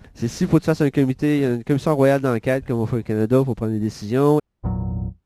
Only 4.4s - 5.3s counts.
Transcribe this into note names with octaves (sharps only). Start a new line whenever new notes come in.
G#1 E2 A#2 F#3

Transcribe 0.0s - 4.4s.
C'est s'il faut que tu fasses un comité, une commission royale d'enquête, comme on fait au Canada, pour prendre des décisions.